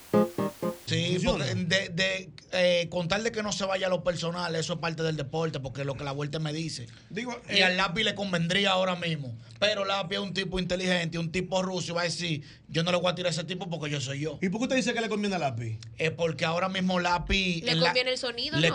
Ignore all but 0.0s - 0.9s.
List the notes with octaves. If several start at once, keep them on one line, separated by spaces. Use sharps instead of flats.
F3 G#3
D#3 G3
F3 G#3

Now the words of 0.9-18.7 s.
Sí, funciona. porque de, de, eh, con tal de que no se vaya a lo personal, eso es parte del deporte, porque es lo que la vuelta me dice. Digo, y eh, al lápiz le convendría ahora mismo. Pero lápiz es un tipo inteligente, un tipo ruso, y va a decir, yo no le voy a tirar a ese tipo porque yo soy yo. ¿Y por qué usted dice que le conviene al lápiz? Es porque ahora mismo lápiz... Le la- conviene el sonido, Le ¿no?